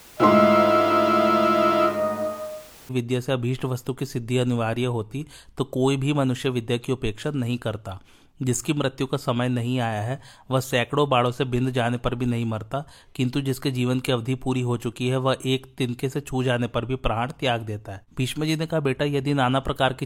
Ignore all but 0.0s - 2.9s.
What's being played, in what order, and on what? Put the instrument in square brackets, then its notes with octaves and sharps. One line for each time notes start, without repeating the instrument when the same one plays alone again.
[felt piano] D2 G#2 C6 [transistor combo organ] E4 F4 [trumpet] D#5